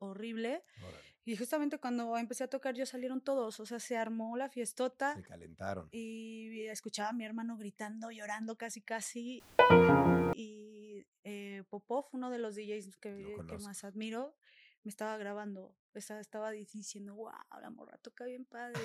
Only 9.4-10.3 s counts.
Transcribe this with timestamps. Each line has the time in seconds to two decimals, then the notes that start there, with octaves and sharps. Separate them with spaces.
9.59 B4
9.70 F2 A#4
9.88 C#3
10.05 F2